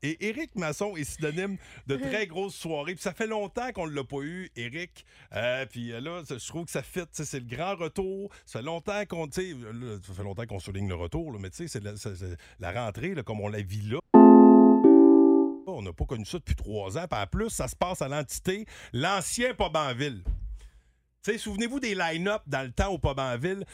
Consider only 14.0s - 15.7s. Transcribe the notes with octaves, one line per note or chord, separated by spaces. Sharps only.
A3 C4 F4 G#4 A5
C#4 E4 G4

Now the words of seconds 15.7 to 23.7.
On n'a pas connu ça depuis trois ans. Puis plus, ça se passe à l'entité, l'ancien pub en ville. Tu sais, souvenez-vous des line-up dans le temps au pub en ville?